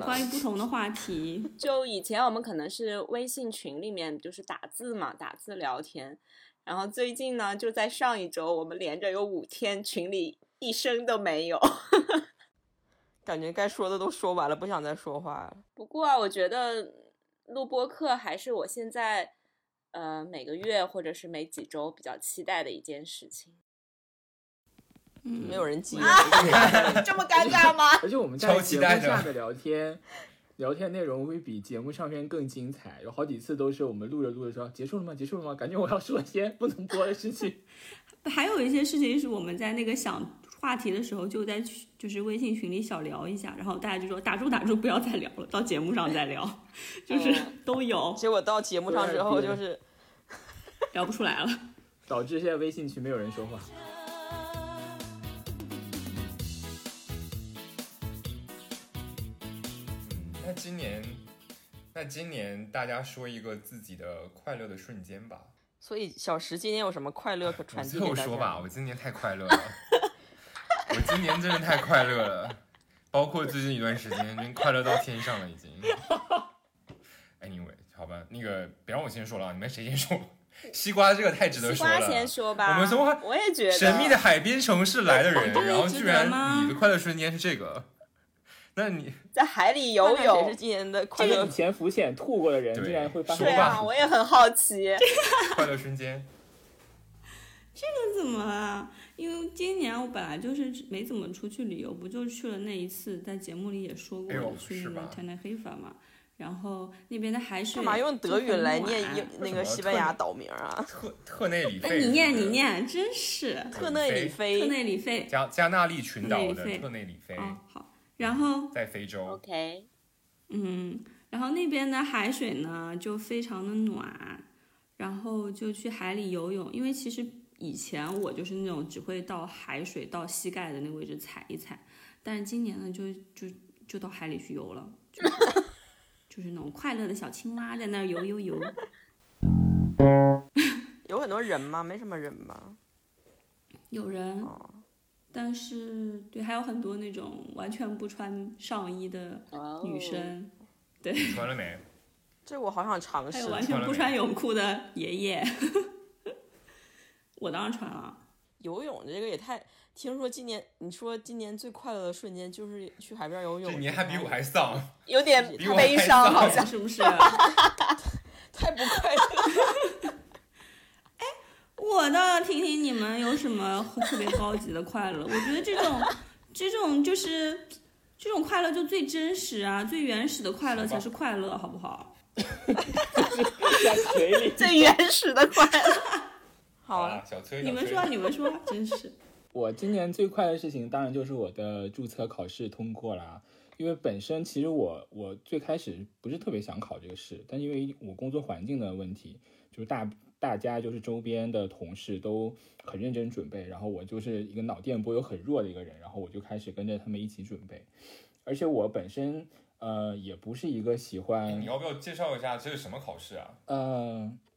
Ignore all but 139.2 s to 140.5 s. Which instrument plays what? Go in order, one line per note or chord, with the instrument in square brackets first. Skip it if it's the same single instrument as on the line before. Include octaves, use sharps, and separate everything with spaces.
[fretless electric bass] F1
C#3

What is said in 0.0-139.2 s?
关于不同的话题， 就以前我们可能是微信群里面就是打字嘛，打字聊天，然后最近呢，就在上一周，我们连着有五天群里一声都没有。感觉该说的都说完了，不想再说话了。不过啊，我觉得录播课还是我现在呃每个月或者是每几周比较期待的一件事情。嗯，没有人接，这么尴尬吗？而且我们在超节目期待的下的聊天，聊天内容会比节目上面更精彩。有好几次都是我们录着录着说结束了吗？结束了吗？感觉我要说一些不能播的事情。还有一些事情是我们在那个想话题的时候，就在就是微信群里小聊一下，然后大家就说打住打住，不要再聊了，到节目上再聊，就是都有结果到节目上之后就是聊不出来了。导致现在微信群没有人说话。那今年，那今年大家说一个自己的快乐的瞬间吧。所以小石今年有什么快乐可我传递最给大家？后说吧，我今年太快乐了，我今年真的太快乐了，包括最近一段时间，真快乐到天上了已经。Anyway，好吧，那个别让我先说了，你们谁先说？西瓜这个太值得西瓜说了。先说吧。我们从我也觉得神秘的海边城市来的人，然后居然你的快乐瞬间是这个，那你在海里游看看谁是。今年的快乐这个以前浮潜吐过的人，对竟然会发生对啊，我也很好奇。快乐瞬间？这个怎么了？因为今年我本来就是没怎么出去旅游，不就去了那一次，在节目里也说过哎，去那个是吧 Tenerife 嘛。然后那边的海水干嘛用德语来念那个西班牙岛名啊？特特内里哎，费，你念你念，真是特内里特菲，内里费加加纳利群岛的特内里费好。然后在非洲。OK，嗯，然后那边的海水呢就非常的暖，然后就去海里游泳。因为其实以前我就是那种只会到海水到膝盖的那个位置踩一踩，但是今年呢就就就到海里去游了，就 是就是那种快乐的小青蛙在那儿游游游，